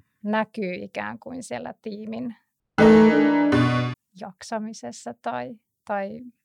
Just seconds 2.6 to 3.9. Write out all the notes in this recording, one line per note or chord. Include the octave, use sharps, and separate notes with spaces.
E3 A3 D#4 A#4
D4
B2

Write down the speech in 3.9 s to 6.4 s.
jaksamisessa tai, tai